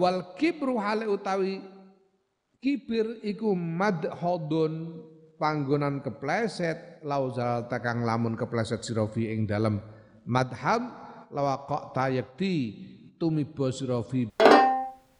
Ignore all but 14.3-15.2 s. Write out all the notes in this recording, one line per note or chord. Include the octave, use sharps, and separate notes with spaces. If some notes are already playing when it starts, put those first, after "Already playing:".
A3
D3
C4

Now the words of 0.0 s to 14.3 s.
wal kibru hale utawi kibir iku madhodun panggonan kepleset lauzal takang lamun kepleset sirofi ing dalam madhab lawaqaq tayakti tumiba sirofi